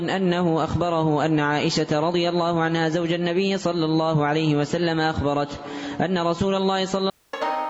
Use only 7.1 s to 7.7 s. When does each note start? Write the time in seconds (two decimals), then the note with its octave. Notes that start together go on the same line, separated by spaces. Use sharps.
7.33 C#5
7.41 C4 D#4 D#5